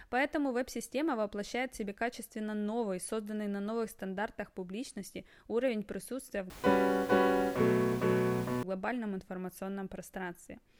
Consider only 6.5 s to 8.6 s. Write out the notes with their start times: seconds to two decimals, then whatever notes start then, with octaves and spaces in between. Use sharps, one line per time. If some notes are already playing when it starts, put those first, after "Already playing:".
6.64 G3 C#4 F#4 B4
7.09 G3 C#4 F#4 B4
7.55 B2 F#3 A3
8.01 B2 F#3 A3
8.47 B2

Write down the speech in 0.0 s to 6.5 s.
Поэтому веб-система воплощает в себе качественно новый, созданный на новых стандартах публичности уровень присутствия в